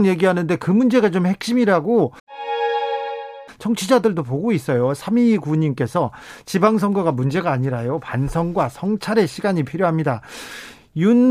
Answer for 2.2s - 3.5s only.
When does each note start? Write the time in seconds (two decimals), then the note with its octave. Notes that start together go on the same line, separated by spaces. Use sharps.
2.33 A#4 C#5 G#5 A#5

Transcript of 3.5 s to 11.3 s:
정치자들도 보고 있어요. 329님께서 지방선거가 문제가 아니라요. 반성과 성찰의 시간이 필요합니다. 윤